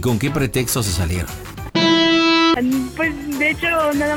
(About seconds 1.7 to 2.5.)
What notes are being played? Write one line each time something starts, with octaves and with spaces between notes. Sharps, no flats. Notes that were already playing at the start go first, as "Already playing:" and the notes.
E4